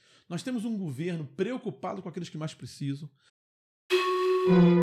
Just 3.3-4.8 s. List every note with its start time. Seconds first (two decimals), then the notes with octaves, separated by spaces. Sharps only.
3.91 F#4
4.46 F3 B4